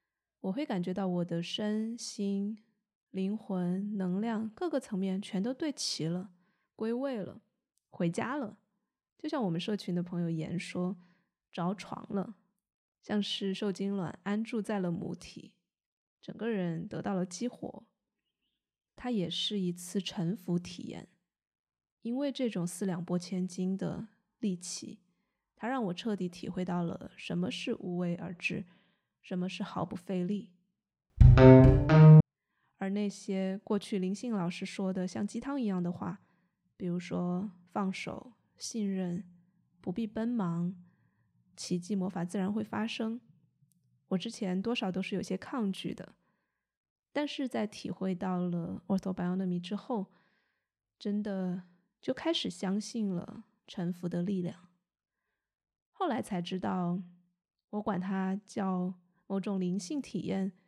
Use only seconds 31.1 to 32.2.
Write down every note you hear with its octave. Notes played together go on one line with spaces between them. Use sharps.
B2
C3
D3
D#3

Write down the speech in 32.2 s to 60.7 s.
而那些过去灵性老师说的像鸡汤一样的话，比如说放手、信任、不必奔忙、奇迹魔法自然会发生，我之前多少都是有些抗拒的。但是在体会到了 Orthobionomy 之后，真的就开始相信了臣服的力量。后来才知道，我管它叫某种灵性体验，